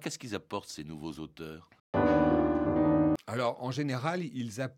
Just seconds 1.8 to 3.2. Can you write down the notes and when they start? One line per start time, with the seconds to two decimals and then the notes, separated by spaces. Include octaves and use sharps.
1.94 D#2 D#3 B3 D4
2.30 F4
2.65 D#2 D#3 B3 D4
2.76 D#4
2.85 D4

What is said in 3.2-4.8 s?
Alors, en général, ils